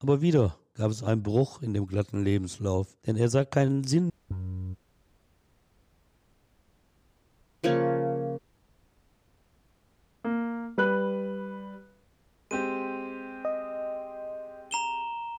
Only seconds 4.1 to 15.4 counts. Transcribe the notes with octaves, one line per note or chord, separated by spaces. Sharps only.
F#2
C#3 F3 A#3 C#5
A#3
G3 B4 F#6
G#3 C4 G4 D#7
D#5
A#5 E7 G7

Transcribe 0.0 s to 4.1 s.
Aber wieder gab es einen Bruch in dem glatten Lebenslauf, denn er sah keinen Sinn